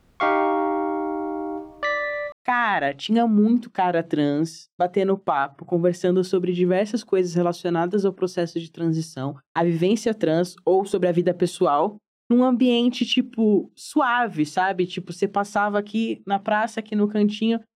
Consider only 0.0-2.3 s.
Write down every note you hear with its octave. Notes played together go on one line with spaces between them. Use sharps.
D#4 G4 F5 C#6
D5 B6